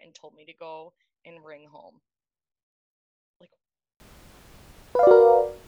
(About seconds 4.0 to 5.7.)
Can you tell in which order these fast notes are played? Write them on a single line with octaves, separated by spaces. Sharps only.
B4 F5 D5 F#4 A#4